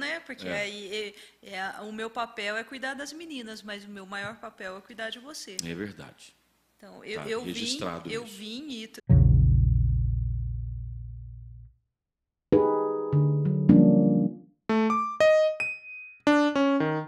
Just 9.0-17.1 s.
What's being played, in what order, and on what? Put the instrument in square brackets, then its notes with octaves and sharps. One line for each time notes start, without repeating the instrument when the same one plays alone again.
[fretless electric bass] A#1 E2 C#3 F#3
[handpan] D#4 G4 G#4 B4
D3
F#3
F3 G3 A#3 C#4 D4
[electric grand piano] A3
D6
D#5
D#7
D4
C#4
D#3